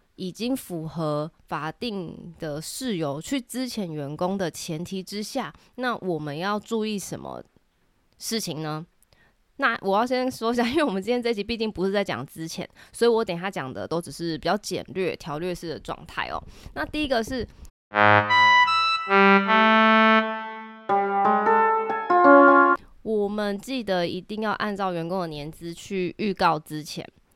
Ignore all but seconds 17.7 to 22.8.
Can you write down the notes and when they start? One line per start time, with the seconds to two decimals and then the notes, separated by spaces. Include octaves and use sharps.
17.93 G#2
18.29 B5
18.66 E6
19.09 G3
19.47 A3
20.89 G3
21.25 G#3
21.46 A4
21.90 G#5
22.10 F4
22.24 C#4
22.48 G#5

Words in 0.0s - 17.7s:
已经符合法定的事由去资遣员工的前提之下，那我们要注意什么事情呢？那我要先说一下，因为我们今天这集毕竟不是在讲资遣，所以我等下讲的都只是比较简略条略式的状态哦。那第一个是